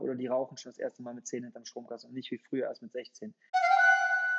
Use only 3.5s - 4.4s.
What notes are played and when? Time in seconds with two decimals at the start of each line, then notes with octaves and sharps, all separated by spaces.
3.54 F#5
3.62 F5
3.70 G5
3.78 F#6